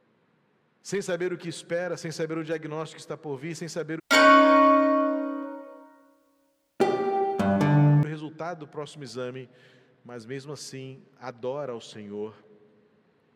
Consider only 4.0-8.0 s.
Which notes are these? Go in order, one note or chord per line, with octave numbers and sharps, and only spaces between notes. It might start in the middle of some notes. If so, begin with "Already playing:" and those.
C#4 D#4 B4 C#6
G4
G2
D3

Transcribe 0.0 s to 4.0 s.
Sem saber o que espera, sem saber o diagnóstico que está por vir, sem saber